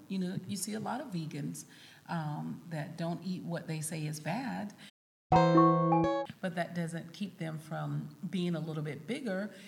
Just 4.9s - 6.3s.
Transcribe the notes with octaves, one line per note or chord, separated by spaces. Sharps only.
E3 C5 F#5 A#5 B5
E4 C#6
G#5
C#5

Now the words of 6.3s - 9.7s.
but that doesn't keep them from being a little bit bigger,